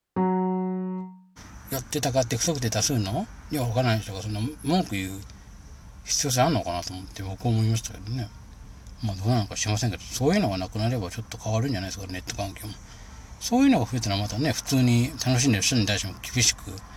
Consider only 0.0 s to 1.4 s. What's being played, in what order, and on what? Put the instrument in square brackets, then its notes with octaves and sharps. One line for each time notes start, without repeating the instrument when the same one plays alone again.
[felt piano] F#3